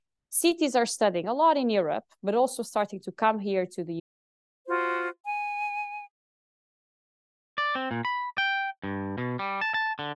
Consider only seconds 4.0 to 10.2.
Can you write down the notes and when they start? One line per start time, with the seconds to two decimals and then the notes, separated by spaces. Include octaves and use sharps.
4.67 F4 F#4 C5
5.25 G#5
7.58 D5
7.75 C4
7.91 A#2
8.05 B5
8.38 G5
8.84 G2
9.18 B2
9.39 G3
9.61 A5
9.74 A5
9.99 D3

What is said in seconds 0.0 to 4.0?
Cities are studying a lot in Europe, but also starting to come here to the